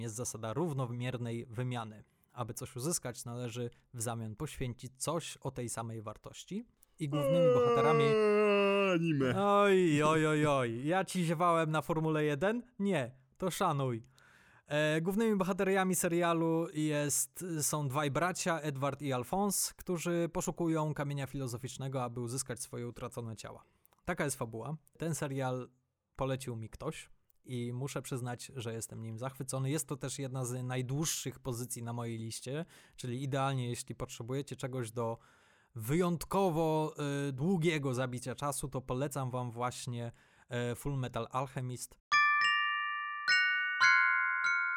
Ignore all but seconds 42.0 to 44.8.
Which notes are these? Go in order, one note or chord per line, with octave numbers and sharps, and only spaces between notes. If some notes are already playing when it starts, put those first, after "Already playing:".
D6 A6 D7
A#6 F7
F#6 A#6 C#7 F7
C6 F6 F#6 G#6 C7 C#7
F6 C#7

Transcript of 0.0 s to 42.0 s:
jest zasada równomiernej wymiany. Aby coś uzyskać, należy w zamian poświęcić coś o tej samej wartości. I głównymi bohaterami Anime. Oj, oj, oj, oj. Ja ci ziewałem na Formule 1? Nie, to szanuj. E, głównymi bohateriami serialu jest, są dwaj bracia, Edward i Alphonse, którzy poszukują kamienia filozoficznego, aby uzyskać swoje utracone ciała. Taka jest fabuła. Ten serial polecił mi ktoś i muszę przyznać, że jestem nim zachwycony. Jest to też jedna z najdłuższych pozycji na mojej liście, czyli idealnie, jeśli potrzebujecie czegoś do wyjątkowo y, długiego zabicia czasu, to polecam wam właśnie e, Full Metal Alchemist.